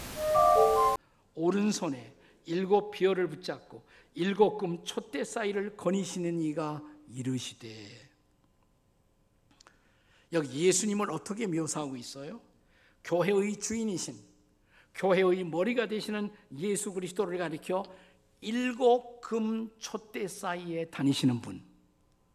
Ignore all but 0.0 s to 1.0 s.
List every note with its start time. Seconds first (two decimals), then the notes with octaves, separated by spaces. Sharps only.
0.16 D#5
0.35 F5 F#5 D6
0.55 A4 C#5 G5
0.76 C6